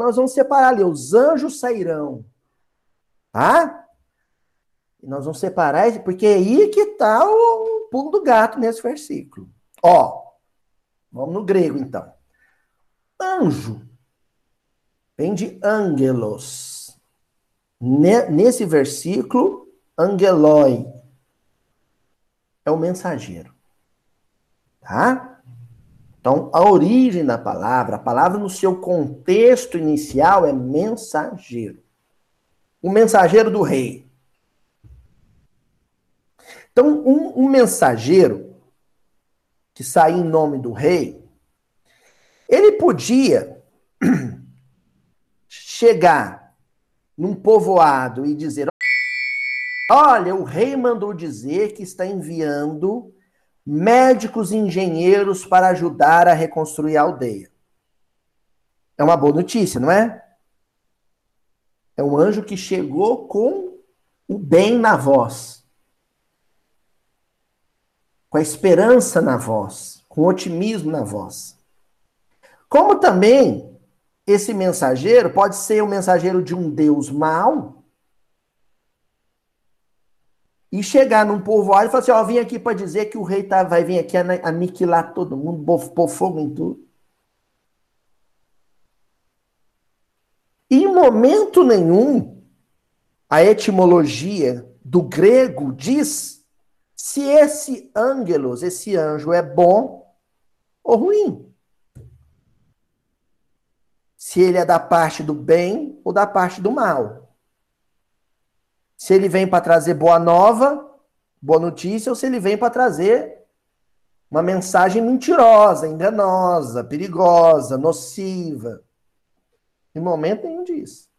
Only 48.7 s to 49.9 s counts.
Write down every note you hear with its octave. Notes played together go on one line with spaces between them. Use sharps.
B6 C#7 D7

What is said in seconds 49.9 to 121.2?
Olha, o rei mandou dizer que está enviando médicos e engenheiros para ajudar a reconstruir a aldeia. É uma boa notícia, não é? É um anjo que chegou com o bem na voz, com a esperança na voz, com o otimismo na voz. Como também esse mensageiro pode ser o mensageiro de um Deus mau e chegar num povoado e falar assim: Ó, vim aqui para dizer que o rei tá, vai vir aqui aniquilar todo mundo, pôr fogo em tudo. em momento nenhum, a etimologia do grego diz se esse ângelos, esse anjo, é bom ou ruim. Se ele é da parte do bem ou da parte do mal. Se ele vem para trazer boa nova, boa notícia, ou se ele vem para trazer uma mensagem mentirosa, enganosa, perigosa, nociva. Em momento nenhum disso.